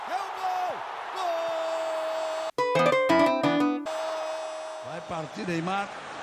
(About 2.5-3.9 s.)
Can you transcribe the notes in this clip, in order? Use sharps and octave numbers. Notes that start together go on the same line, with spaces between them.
B4
E3 B3 C5
D5
C5
F#2 E4
D4
C4
E3 B3 D4
B3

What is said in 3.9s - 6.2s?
Vai partir Neymar.